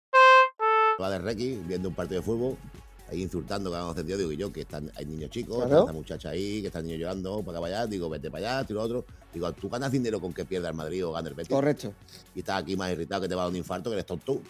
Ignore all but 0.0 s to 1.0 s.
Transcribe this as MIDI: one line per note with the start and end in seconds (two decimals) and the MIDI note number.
0.14 0.42 72
0.61 0.92 69